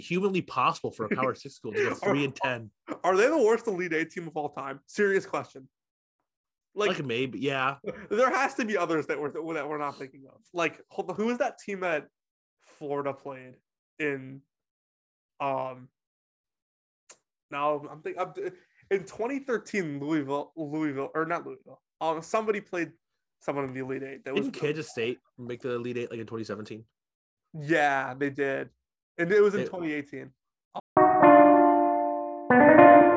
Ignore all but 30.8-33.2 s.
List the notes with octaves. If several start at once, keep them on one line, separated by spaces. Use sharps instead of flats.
D#4 F#4
D4 F4
B3
D4
D#4
D4 F4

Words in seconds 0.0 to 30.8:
humanly possible for a Power Six school to go three and ten? Are they the worst Elite Eight team of all time? Serious question. Like, Like maybe, yeah. there has to be others that we're that we're not thinking of. Like, hold on, who is that team that Florida played in? Um, now I'm thinking I'm, in 2013 Louisville, Louisville or not Louisville. Um, somebody played someone in the Elite Eight. That was Didn't Kansas State make the Elite Eight like in 2017? yeah, they did, and it was in They- 2018. They